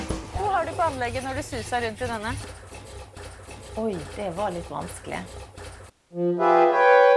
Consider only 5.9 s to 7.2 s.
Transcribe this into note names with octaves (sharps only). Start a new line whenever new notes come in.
F3
F4 G4 G#4 B4 E5
B4 C#5 G5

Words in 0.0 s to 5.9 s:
Hvor har du på anlegget når du suser rundt i denne? Oi, det var litt vanskelig.